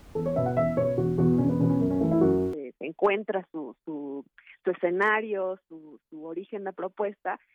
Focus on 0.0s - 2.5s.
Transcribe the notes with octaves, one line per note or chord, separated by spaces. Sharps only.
E2 A4
C#5
B2 B3 E5
F#5
E2 E5
B2 B3 C#5
E1 F#4
E2 B2 B3 F#4
E1 C#4
B3
E2 B2 B3 C#4
C#4
F#2
C#4
E3 A3
E4
F#2 F#4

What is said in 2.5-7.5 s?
encuentra su, escenario, su, su origen, la propuesta